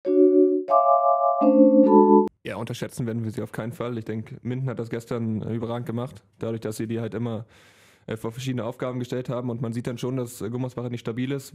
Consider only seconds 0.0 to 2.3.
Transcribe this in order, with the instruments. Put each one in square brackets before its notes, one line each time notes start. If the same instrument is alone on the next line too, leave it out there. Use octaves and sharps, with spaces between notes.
[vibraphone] D4 F#4 C#5
C#5 E5 F5 G#5 C6 D6
A3 C#4 D4 C5
G#3 D4 F#4 A4 A5 B5